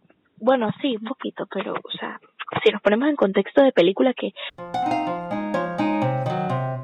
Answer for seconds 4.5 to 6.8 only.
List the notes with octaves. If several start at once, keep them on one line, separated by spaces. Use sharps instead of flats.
F3
F#5
C4 D#4
F5
F3
G#3 D#4
F3 C#5
G#3 D#4
C3
D#3 F#3
C3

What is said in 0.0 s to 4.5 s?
Bueno, sí, un poquito, pero, o sea, si nos ponemos en contexto de película que,